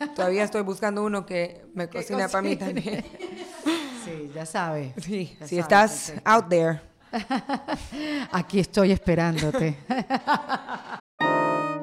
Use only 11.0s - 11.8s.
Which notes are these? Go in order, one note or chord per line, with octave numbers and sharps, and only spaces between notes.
C3 D#3 F3 A3 D4 D#5 A#5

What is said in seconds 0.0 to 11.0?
Todavía estoy buscando uno que me cocina para mí también. Sí, ya sabes. Sí, Ya si estás perfecto. out there. Aquí estoy esperándote.